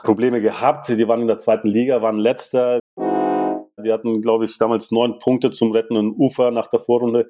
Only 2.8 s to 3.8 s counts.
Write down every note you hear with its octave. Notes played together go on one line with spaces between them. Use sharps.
E3 G#3 C4 D#4 E4 F#4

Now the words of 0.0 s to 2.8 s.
Probleme gehabt. Die waren in der zweiten Liga, waren letzter.